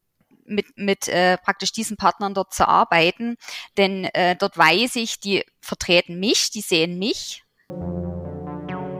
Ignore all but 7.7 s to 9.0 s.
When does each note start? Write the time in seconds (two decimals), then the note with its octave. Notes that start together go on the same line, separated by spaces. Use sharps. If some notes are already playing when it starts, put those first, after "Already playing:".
Already playing: D3 F3 F#3
7.81 F2
8.03 F2
8.25 D3
8.47 D3
8.69 C#3 F#3